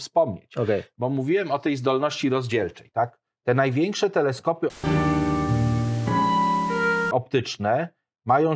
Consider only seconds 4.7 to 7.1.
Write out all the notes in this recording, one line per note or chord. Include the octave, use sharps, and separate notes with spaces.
G1 D#2 D#3 F#3 D4 G4
A#2
F3 G#3 C#4 B5 B6
A#4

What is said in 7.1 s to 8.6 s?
optyczne mają